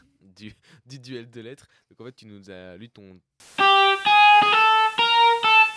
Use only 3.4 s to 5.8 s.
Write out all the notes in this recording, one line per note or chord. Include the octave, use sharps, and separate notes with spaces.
G4
G#4
G#4
A4
A#4
A4